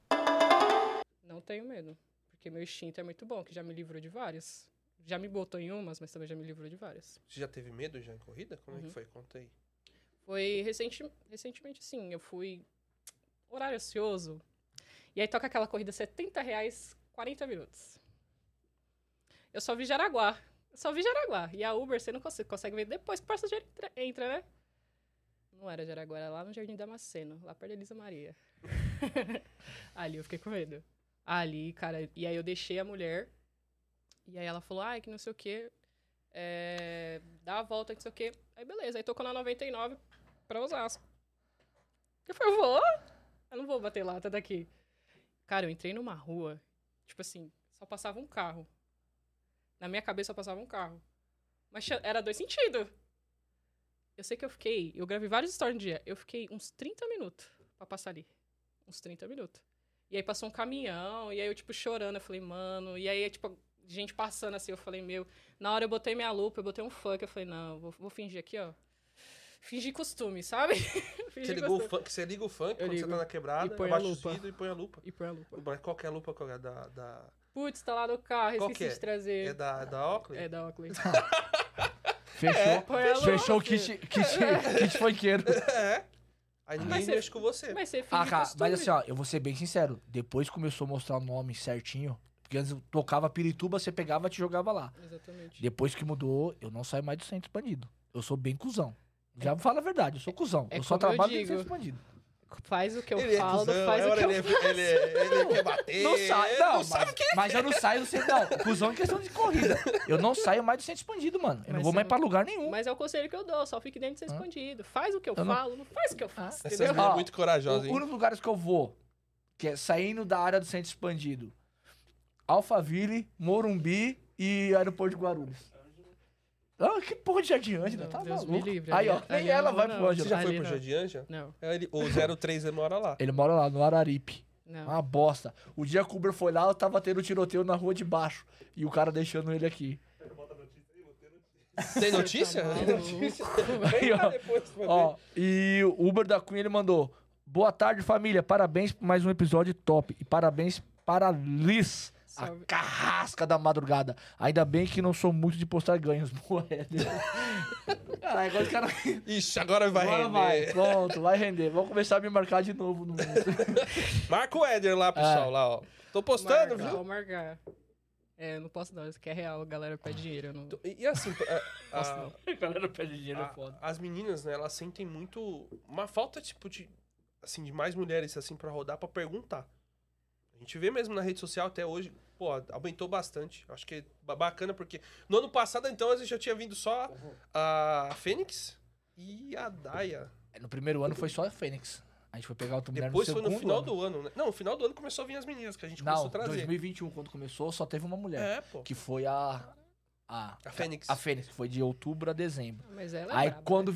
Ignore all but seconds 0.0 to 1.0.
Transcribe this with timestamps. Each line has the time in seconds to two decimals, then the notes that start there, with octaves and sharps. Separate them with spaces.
0.11 D4 E4
0.27 D4 E4
0.40 D4 E4
0.50 F4 G4
0.60 F#4 G#4
0.70 G4 A4